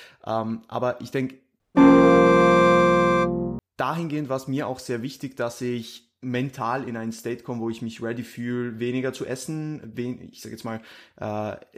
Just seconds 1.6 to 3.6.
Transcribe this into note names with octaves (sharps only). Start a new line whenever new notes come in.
C2 F3 A#3 C#4 C5 D6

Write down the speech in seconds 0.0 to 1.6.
Ähm, aber ich denke,